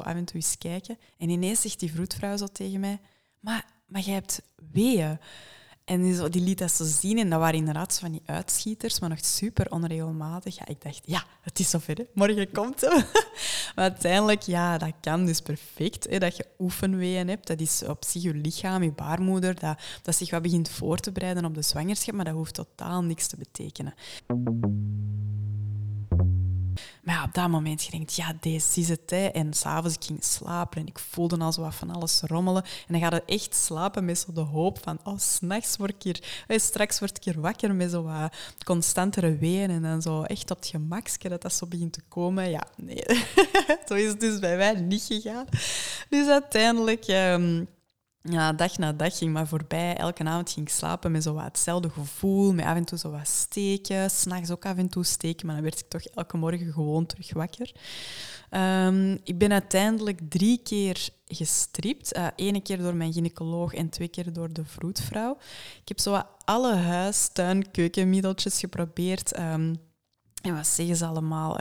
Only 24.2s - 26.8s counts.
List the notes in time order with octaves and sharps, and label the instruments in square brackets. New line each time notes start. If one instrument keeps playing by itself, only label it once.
[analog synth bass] B2
A#2
G#2
F2
F#2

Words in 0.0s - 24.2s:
af en toe eens kijken. En ineens zegt die vroedvrouw zo tegen mij... Maar, maar jij hebt weeën. En die, zo, die liet dat zo zien en dat waren inderdaad van die uitschieters, maar nog super onregelmatig. Ik dacht, ja, het is zover, hè. morgen komt hem. maar uiteindelijk, ja, dat kan dus perfect, hè, dat je oefenweeën hebt. Dat is op zich je lichaam, je baarmoeder, dat, dat zich wat begint voor te bereiden op de zwangerschap, maar dat hoeft totaal niks te betekenen.